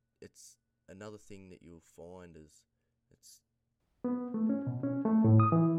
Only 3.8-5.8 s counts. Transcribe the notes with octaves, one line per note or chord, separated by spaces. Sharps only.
B3
A3
C#4
B2
C#4
A3
A2
D#6
E3